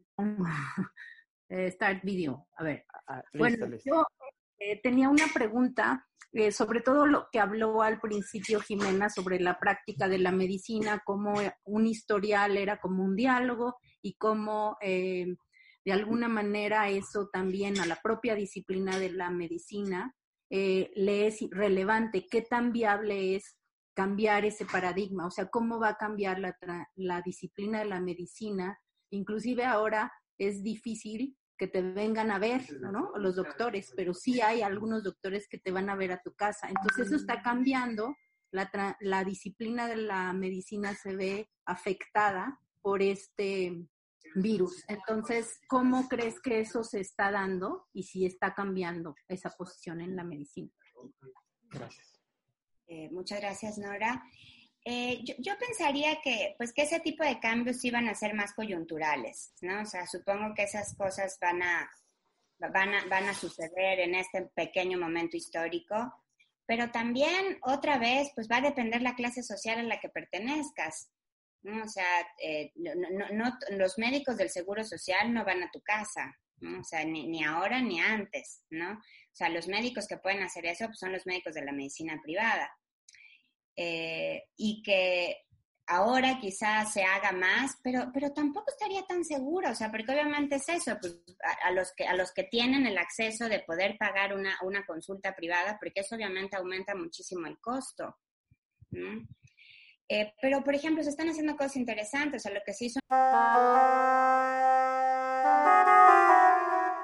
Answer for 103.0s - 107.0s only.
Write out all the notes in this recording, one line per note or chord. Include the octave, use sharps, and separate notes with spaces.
C4
A#3
B3
C4
D4
F#4 G#4
F#4 G#4
F4 G4
E4 F#4
F4
E4 F#4